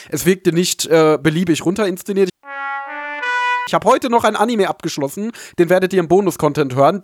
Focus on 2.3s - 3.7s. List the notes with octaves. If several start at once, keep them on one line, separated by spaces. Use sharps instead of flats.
C#4
D4
B4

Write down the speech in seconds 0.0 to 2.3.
Es wirkte nicht äh, beliebig runterinszeniert.